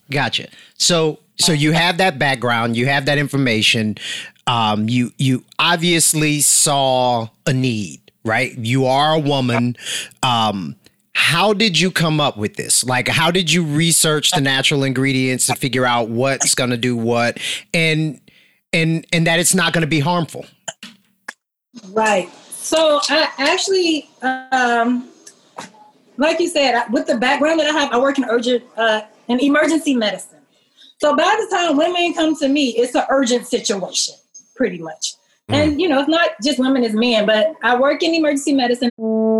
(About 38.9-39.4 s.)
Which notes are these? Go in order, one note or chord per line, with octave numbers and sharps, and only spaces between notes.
A3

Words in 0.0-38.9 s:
Gotcha. So so you have that background, you have that information. Um, you you obviously saw a need, right? You are a woman. Um, how did you come up with this? Like, how did you research the natural ingredients to figure out what's going to do what, and and and that it's not going to be harmful? Right. So I actually, um, like you said, with the background that I have, I work in urgent, uh, in emergency medicine. So by the time women come to me, it's an urgent situation, pretty much. And you know, it's not just women as men, but I work in emergency medicine,